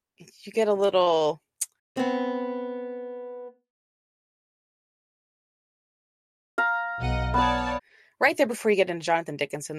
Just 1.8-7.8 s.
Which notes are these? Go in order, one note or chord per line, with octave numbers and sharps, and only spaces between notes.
B3 C4
F5 A#5
B1 D#5 F#5
B3 C#5 D5 A5 D#6